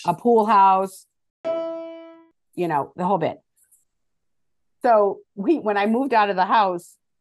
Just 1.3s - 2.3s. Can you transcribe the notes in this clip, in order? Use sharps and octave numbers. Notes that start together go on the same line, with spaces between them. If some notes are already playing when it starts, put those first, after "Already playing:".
E4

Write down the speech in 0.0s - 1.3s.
a pool house